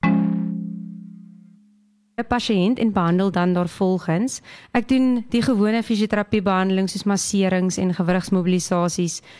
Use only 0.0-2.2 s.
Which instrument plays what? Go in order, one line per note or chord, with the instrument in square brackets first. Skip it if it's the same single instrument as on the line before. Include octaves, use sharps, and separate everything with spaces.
[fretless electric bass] F3 [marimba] G#3 C#4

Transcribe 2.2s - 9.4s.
'n pasiënt en behandel dan daarvolgens. Ek doen die gewone fisioterapie behandelings soos masserings en gewrigsmobilisasies,